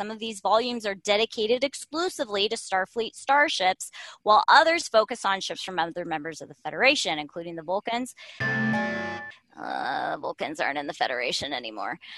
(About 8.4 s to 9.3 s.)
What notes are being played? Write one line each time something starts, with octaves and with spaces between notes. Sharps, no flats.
C2 C3 A3 A6
F#3 G#3 D5 G#5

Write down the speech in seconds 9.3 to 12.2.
Uh, Vulcans aren't in the Federation anymore.